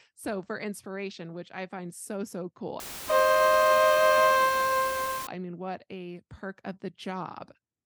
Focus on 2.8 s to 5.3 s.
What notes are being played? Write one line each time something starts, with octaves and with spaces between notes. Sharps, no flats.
C5 D#5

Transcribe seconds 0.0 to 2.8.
So for inspiration, which I find so, so cool.